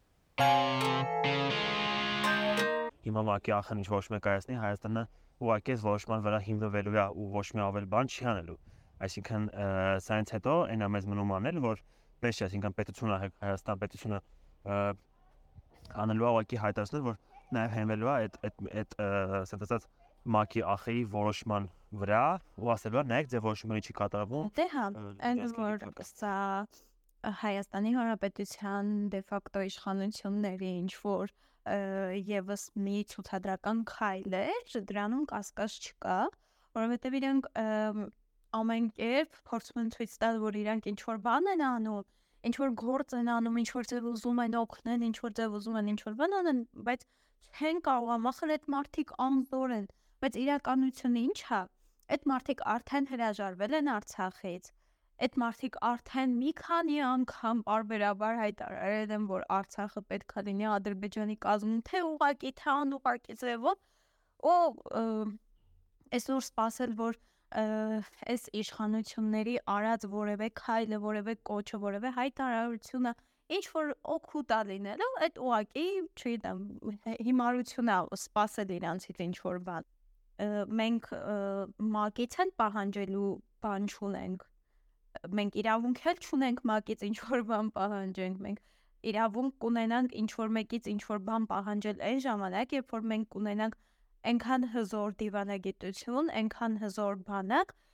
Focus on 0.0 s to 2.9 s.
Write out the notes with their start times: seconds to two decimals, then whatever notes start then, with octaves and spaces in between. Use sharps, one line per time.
0.39 C3 C#5 F5 G#5
0.81 E3 A4
1.25 C#3
1.50 G#3 F4
2.24 D#5 A5 C6 G6
2.57 A#3 D#4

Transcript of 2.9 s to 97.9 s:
հիմա մակի ախն ինչ ոչ մեկ հայտնի Հայաստանը ուղղակի որոշման վրա հիմնվելու է ու ոչ մի ավել բան չի անելու այսինքն սայնց հետո այնա մեզ մնում անել որ պես չէ, այսինքն պետությունը Հայաստան պետությունը անելու ուղղակի հայտարարել որ նաև հենվելու է այդ այդ այդ ասած ասած մակի ախի որոշման վրա ու ասելու է նայեք ձեր որոշումը չի կատարվում դե հա այն որ սա Հայաստանի Հանրապետության դե ֆակտո իշխանությունների ինչ որ եւս մի ցուցադրական քայլ է, դրանում կասկած չկա, որովհետեւ իրենք ամեն կերպ փորձում են ցույց տալ, որ իրանք ինչ որ բան են անում, ինչ որ գործ են անում, ինչ որ ձև ուզում են օգնեն, ինչ որ ձև ուզում են ինչ որ բան անեն, բայց չեն կարող ամախր այդ մարդիկ անզոր են, բայց իրականությունը ի՞նչ է։ այդ մարդիկ արդեն հրաժարվել են Արցախից այդ մարդիկ արդեն մի քանի անգամ բարբերաբար հայտարարել են, որ Արցախը պետքա լինի Ադրբեջանի կազմում, թե ուղակի թե անուղակի ձևով ու այսօր սпасել, որ այս իշխանությունների արած որևէ քայլը, որևէ կոչը, որևէ հայտարարությունը ինչ որ օգուտ է լինելու, այդ ուղակի, չգիտեմ, հիմարություն է սпасել իրանցից ինչ որ բան։ Մենք մակից են պահանջելու բան չունենք մենք իրավունք էլ չունենք մակից ինչ որ բան պահանջենք, մենք իրավունք կունենանք ինչ որ մեկից ինչ որ բան պահանջել այն ժամանակ, երբ որ մենք կունենանք այնքան հզոր դիվանագիտություն, այնքան հզոր բանակ,